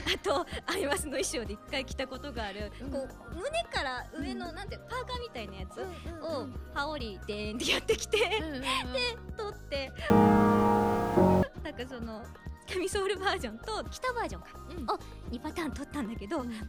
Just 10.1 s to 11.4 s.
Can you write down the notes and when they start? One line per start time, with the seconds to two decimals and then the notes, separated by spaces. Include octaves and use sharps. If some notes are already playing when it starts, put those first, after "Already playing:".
Already playing: A#1 G#2 G#3 A#3
11.16 F#1 F#2 F#3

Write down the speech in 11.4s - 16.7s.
なんかそのキャミソールバージョンと北バージョンか。うん。を 2パターン撮ったんだけど、うん。